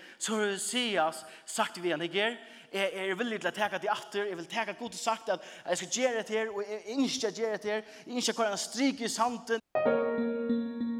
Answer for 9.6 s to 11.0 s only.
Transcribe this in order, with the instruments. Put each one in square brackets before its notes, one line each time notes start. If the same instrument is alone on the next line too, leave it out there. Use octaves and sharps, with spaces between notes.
[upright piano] D#5
[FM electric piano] A#3 [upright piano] A#4 C#5
[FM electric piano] A#3
A#3
A#3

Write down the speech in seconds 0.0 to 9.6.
Så har Sias sagt vi henne ger. Jag är villig til att täcka det atter. Jag vill täcka god sagt att jag ska ge det här. Och jeg ikke ge det här. Jag inte kan stryk i santen.